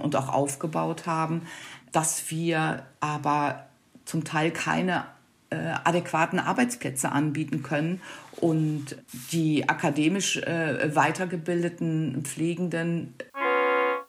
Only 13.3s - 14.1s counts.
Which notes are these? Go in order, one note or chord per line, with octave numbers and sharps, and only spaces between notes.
B3 C#4 F4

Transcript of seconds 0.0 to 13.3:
und auch aufgebaut haben, dass wir aber zum Teil keine adäquaten Arbeitsplätze anbieten können und die akademisch äh, weitergebildeten Pflegenden